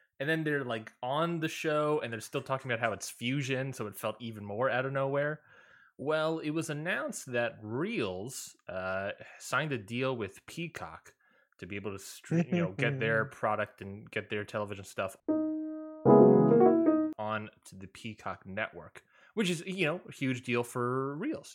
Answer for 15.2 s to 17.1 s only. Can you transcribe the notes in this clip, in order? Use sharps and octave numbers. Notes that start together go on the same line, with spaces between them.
D#4
C#3 G#3 A#3 B3 E4 G#4
F#3
E3
A#3
F#4
E4
D#4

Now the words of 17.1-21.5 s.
on to the Peacock network, which is you know a huge deal for Reelz.